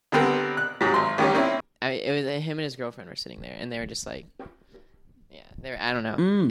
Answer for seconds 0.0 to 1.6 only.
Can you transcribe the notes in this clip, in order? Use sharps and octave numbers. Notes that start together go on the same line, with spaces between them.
D3 G3 B3 C4 A#4
F#6
G#2 C3 F#3
G#1 C6
A1 D#3 G3 C#4
A#3 C4 C#4 E4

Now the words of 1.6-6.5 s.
I it was him and his girlfriend were sitting there, and they were just like, yeah, they were I don't know, Mm.